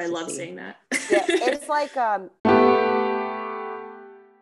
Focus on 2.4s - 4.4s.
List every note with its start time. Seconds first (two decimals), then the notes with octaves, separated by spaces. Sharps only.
2.45 A3 B3 G4